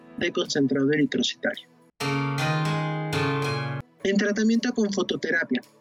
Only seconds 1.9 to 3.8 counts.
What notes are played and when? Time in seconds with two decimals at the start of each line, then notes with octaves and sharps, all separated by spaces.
2.00 C#3 A#3 A4
2.38 D#3 F4 B4 D#5
2.65 G#3
3.13 A2 C#3 F4 A5
3.42 A#2 G#5